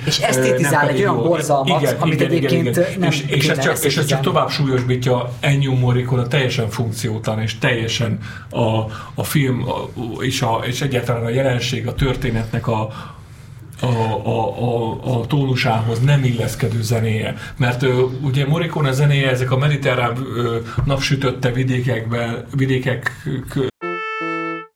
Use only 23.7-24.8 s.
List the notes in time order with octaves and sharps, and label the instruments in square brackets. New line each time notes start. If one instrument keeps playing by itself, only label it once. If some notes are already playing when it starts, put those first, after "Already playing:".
[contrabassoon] F3 [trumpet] A4
[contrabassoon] E3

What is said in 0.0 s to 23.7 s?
És esztétizál egy olyan borzalmat, igen, amit igen, egyébként igen, igen. nem és, és, ez csak, és ez csak tovább súlyosbítja Ennyi Morricone teljesen funkciótlan, és teljesen a, a film a, és, a, és egyáltalán a jelenség, a történetnek a, a, a, a, a tónusához nem illeszkedő zenéje. Mert ö, ugye Morricone zenéje ezek a mediterrán ö, napsütötte vidékekben, vidékek